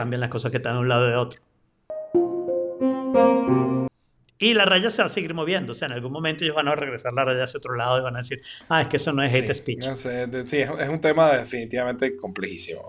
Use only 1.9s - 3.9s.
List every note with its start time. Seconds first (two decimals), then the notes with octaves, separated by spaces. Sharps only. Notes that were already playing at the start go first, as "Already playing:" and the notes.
Already playing: D#5
2.15 F4
2.48 C5
2.81 C4 C5
3.14 A#3 C5
3.47 C3 F#4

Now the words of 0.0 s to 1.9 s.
cambian las cosas que están de un lado y de otro.